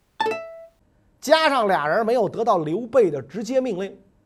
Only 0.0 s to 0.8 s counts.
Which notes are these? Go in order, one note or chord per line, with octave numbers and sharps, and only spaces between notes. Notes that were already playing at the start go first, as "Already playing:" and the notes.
A5
A4
E5